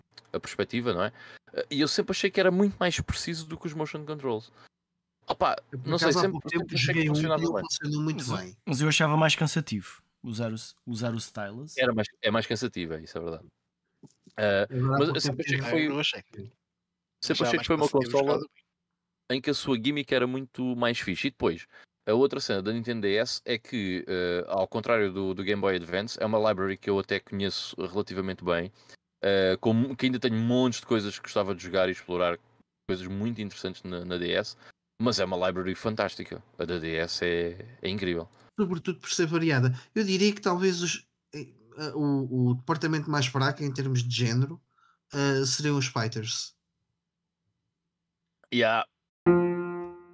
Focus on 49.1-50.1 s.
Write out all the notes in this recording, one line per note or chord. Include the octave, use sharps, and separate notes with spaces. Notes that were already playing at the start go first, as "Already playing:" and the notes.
F3